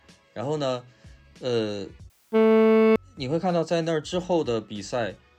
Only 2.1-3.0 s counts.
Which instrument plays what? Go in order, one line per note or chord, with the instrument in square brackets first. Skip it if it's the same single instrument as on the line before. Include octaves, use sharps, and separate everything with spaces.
[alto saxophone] A3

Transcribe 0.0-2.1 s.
然后呢，呃。